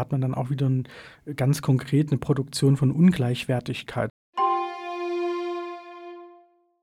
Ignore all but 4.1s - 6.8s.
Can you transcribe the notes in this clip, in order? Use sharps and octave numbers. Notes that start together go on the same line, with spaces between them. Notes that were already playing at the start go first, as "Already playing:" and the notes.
F4 G4 G5 C6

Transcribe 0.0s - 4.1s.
hat man dann auch wieder ein, ganz konkret eine Produktion von Ungleichwertigkeit.